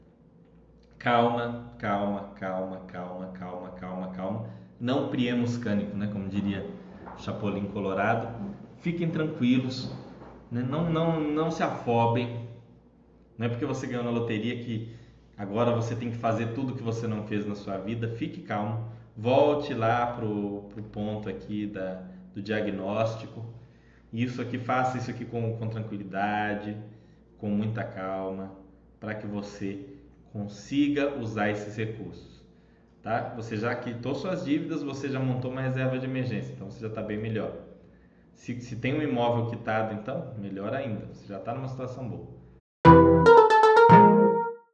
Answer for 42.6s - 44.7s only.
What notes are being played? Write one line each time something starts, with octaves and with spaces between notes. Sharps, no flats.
F2 C3 E3 B4
A#4
A4
A4
A4
A#4
A#2 F3 G#3 A#4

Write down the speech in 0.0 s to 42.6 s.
calma, calma, calma, calma, calma, calma, calma. Não priemos cânico, né? Como diria Chapolin Colorado. Fiquem tranquilos, né? não, não, não se afobem. Não é porque você ganhou na loteria que agora você tem que fazer tudo que você não fez na sua vida. Fique calmo. Volte lá pro, pro ponto aqui da, do diagnóstico. Isso aqui, faça isso aqui com, com tranquilidade, com muita calma, para que você consiga usar esses recursos. Tá? Você já quitou suas dívidas, você já montou uma reserva de emergência, então você já está bem melhor. Se, se tem um imóvel quitado, então, melhor ainda, você já está numa situação boa.